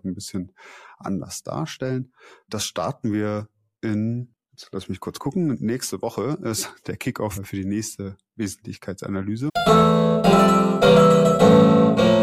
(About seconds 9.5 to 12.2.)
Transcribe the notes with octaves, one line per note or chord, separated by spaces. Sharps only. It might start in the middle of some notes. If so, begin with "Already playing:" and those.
F5
E2 E3 A3 E5
F2 D3 G3 F5
E5
D5
E5
E2 C#3 G3 A#3 F5
E5
E5
E5
A1 G2 F3 A3 E5
A2 F3 A#3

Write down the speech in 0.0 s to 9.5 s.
ein bisschen anders darstellen. Das starten wir in, jetzt lass mich kurz gucken, nächste Woche ist der Kickoff für die nächste Wesentlichkeitsanalyse